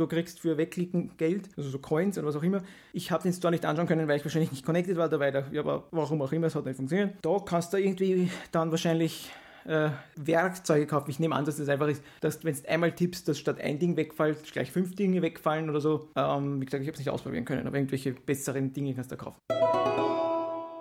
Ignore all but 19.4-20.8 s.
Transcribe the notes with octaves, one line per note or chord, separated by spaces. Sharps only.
E5
B4
F#4
G#4
E4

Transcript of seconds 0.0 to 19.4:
du kriegst für Wegklicken Geld, also so Coins oder was auch immer. Ich habe den Store nicht anschauen können, weil ich wahrscheinlich nicht connected war dabei, ja, aber warum auch immer, es hat nicht funktioniert. Da kannst du irgendwie dann wahrscheinlich äh, Werkzeuge kaufen. Ich nehme an, dass das einfach ist, dass wenn du einmal tippst, dass statt ein Ding wegfällt, gleich fünf Dinge wegfallen oder so. Ähm, wie gesagt, ich habe es nicht ausprobieren können, aber irgendwelche besseren Dinge kannst du da kaufen.